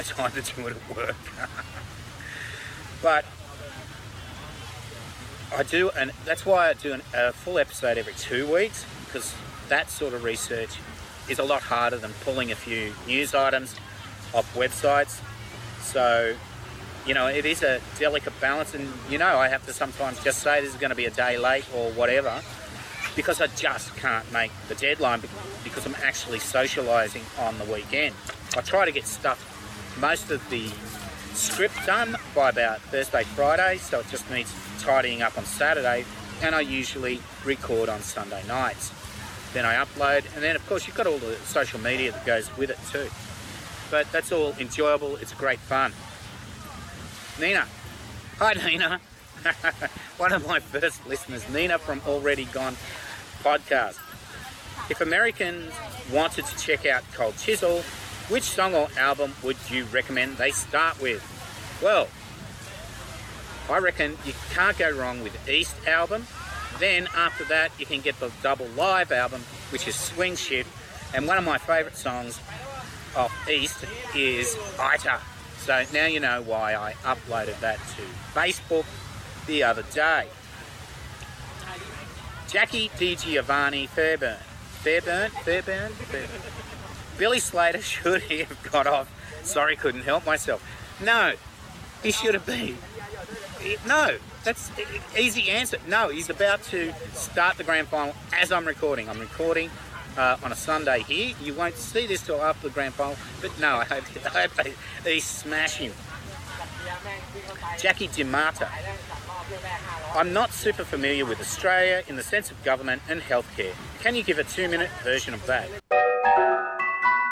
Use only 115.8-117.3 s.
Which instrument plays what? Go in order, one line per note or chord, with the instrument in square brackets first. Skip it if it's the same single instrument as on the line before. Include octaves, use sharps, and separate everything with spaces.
[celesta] B4 D5 F#5 D#6 A#6 D#7
G5 G#5 A#5 G#6 A6 E7
F#4 E5 E6 F#6
D#6
C#6 B6 E7
B5 C#6 F#6 B6